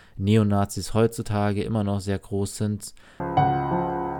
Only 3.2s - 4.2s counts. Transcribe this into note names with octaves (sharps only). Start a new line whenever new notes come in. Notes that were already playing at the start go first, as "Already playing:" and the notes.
Already playing: C#2 F3
C#2 F#5
F3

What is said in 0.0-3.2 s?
Neonazis heutzutage immer noch sehr groß sind.